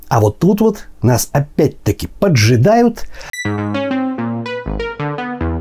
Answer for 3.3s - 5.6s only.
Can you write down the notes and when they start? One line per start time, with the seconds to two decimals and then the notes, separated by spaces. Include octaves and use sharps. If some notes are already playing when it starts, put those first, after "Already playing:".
3.33 B6
3.45 G#2
3.58 G#2
3.74 C#4
3.91 C4
4.18 A#2
4.46 B4
4.66 G#1
4.80 A#4
5.00 D3
5.18 B3
5.41 E2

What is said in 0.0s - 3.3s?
А вот тут вот нас опять-таки поджидают